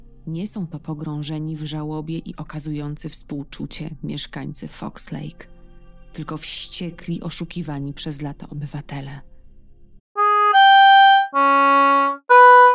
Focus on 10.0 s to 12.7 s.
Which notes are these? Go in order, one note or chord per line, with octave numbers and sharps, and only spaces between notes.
G#4
G5
C#4
B4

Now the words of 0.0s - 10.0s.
nie są to pogrążeni w żałobie i okazujący współczucie mieszkańcy Fox Lake, tylko wściekli, oszukiwani przez lata obywatele.